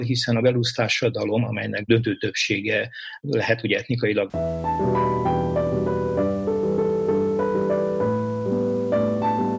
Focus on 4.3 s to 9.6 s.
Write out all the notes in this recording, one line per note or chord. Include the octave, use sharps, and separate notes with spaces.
E2 E5
A5
B2 G3
B5
E2 G5
D5
B2 G3
B4
G2 D5
A4
E3 G3
A4
G2 A4
B4
E3 G3
D5
A2 B4
G3 B3
A2 D5
A5
G3 B3